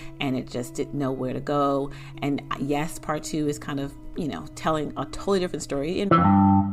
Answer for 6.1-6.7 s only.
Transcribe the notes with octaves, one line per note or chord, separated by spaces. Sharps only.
E3
F2
G2